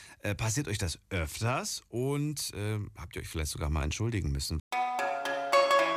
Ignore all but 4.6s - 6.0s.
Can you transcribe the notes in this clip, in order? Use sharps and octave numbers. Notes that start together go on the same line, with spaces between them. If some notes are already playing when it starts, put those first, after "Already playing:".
B3
C#3
C#3
E3 C#5
C#5
E3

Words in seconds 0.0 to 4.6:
Äh, passiert euch das öfters und äh, habt ihr euch vielleicht sogar mal entschuldigen müssen,